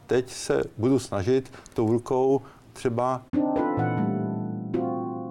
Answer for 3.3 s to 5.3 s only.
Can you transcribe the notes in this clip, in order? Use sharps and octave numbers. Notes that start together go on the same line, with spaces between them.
C4 D4 D#4
F4 A4 B4
A#2 E3 F#5
G3 A3
C4 F4 F#4